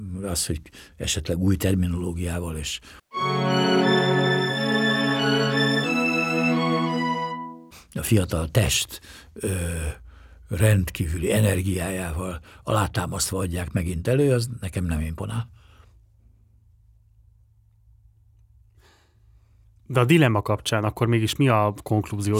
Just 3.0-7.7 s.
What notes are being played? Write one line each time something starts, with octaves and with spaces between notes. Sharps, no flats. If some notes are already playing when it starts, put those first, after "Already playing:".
C#3 F#3 A3 C#6
F#6
A6
A6
C#3 A3 C#4
F#6
A6
E3 B3 E6
C#6
B5